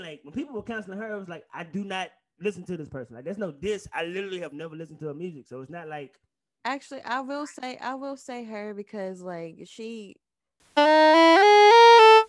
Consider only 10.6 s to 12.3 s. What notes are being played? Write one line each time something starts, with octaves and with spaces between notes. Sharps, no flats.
D4
D#4
E4
G4
G#4
A#4
A4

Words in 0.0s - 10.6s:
Like when people were canceling her, it was like I do not listen to this person. Like there's no diss. I literally have never listened to her music, so it's not like. Actually, I will say I will say her because like she